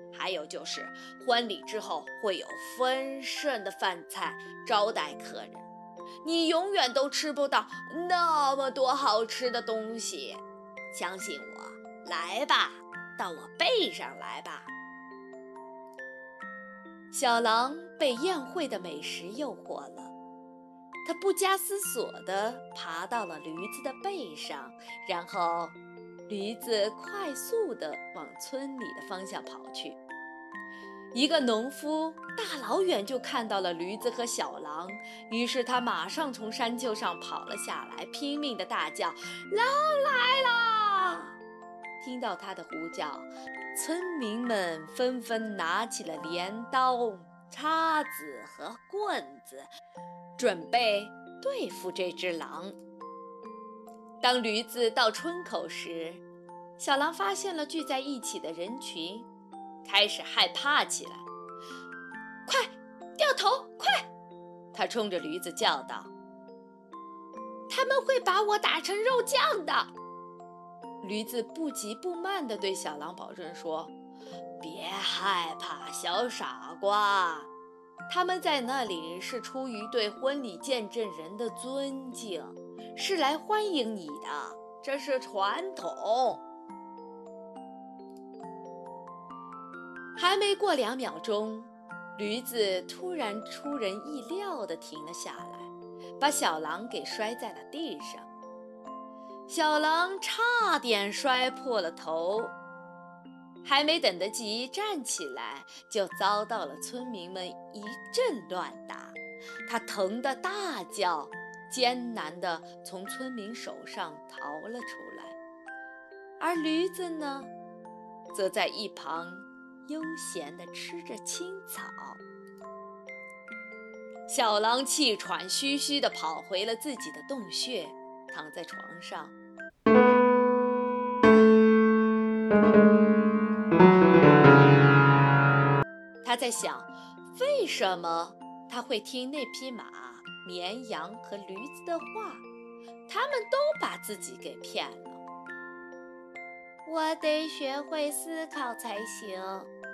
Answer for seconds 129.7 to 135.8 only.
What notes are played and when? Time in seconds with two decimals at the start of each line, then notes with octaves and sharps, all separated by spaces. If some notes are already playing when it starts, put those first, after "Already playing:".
129.86 A3
129.94 B3
131.23 A3
132.51 G#3
132.63 A3
132.74 G#3
133.71 E3
133.79 F#3
134.01 E3
134.14 E3
134.23 D3
134.44 C#3